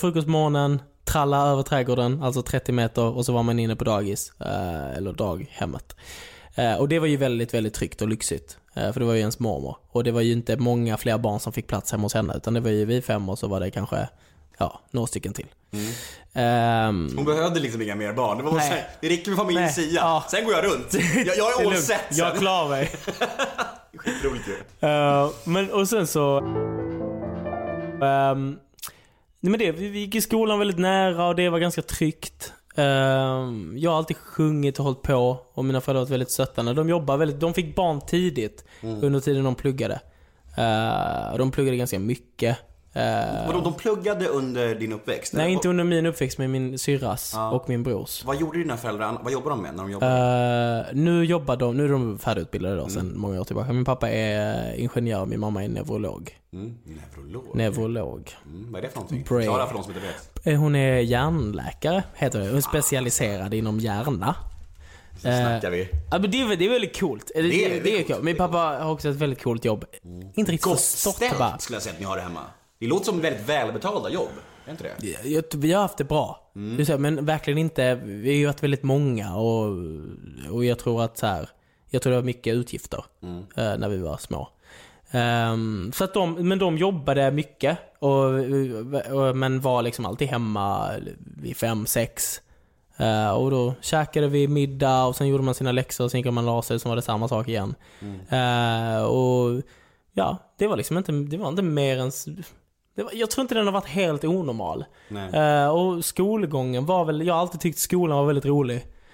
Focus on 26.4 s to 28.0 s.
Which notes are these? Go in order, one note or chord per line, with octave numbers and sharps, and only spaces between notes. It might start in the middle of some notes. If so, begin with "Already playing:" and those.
Already playing: E2 A2 G4
A1 A4
E2 B4
A3 C5
F2 D5
F3 D5
F5
E5
E3 D5